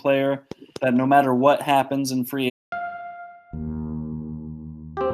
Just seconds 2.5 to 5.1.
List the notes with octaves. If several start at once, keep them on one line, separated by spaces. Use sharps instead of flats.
F5
D#2
C4 G4